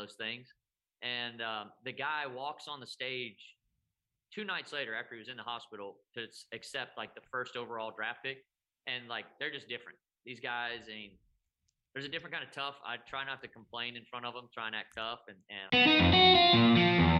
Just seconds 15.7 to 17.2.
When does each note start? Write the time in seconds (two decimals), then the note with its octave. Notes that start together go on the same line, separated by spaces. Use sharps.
15.73 B3
15.87 D#4
15.99 F2
16.13 F#4
16.35 F4
16.54 A#2
16.76 F3
16.99 E2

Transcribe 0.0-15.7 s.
those things. And um, the guy walks on the stage two nights later after he was in the hospital to accept like the first overall draft pick. And like, they're just different. these guys, I mean, there's a different kind of tough. I try not to complain in front of them, try and act tough, and and